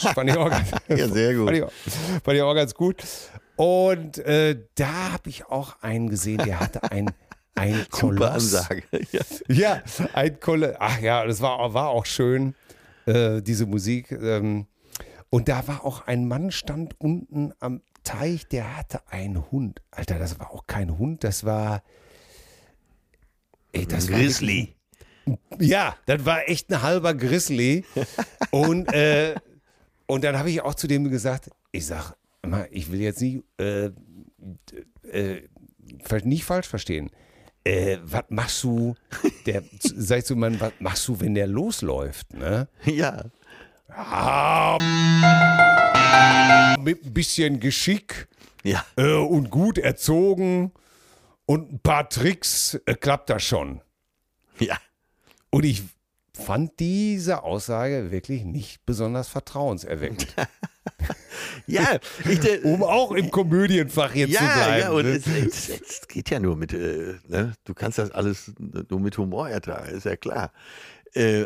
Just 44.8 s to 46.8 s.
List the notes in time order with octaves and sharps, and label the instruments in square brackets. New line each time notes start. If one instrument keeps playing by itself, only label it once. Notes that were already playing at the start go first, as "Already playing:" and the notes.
Already playing: [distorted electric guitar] E3
[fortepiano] F5
F5
F5
E5
[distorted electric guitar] C3 [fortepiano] E5
[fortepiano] G5
G5
F5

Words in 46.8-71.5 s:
mit ein bisschen Geschick Ja. äh, und gut erzogen und ein paar Tricks äh, klappt das schon. Ja. Und ich fand diese Aussage wirklich nicht besonders vertrauenserweckend. Ja, ich, der, um auch im Komödienfach jetzt zu ja, bleiben. ja, und ne? es, es, es geht ja nur mit, äh, ne? du kannst das alles nur mit Humor ertragen, ist ja klar. Äh,